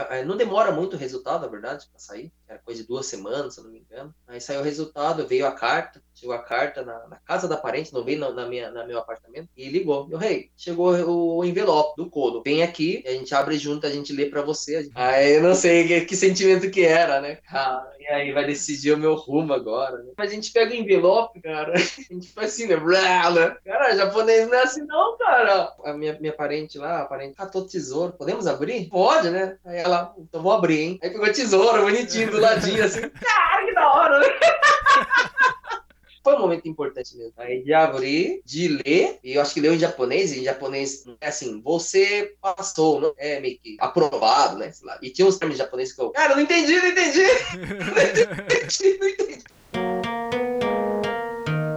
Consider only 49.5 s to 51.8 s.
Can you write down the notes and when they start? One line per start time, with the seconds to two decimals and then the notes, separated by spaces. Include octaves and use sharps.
49.74 F#3 A#3
50.03 A#3
50.32 B3
50.61 G#3 A#3
51.03 A#3
51.46 D#3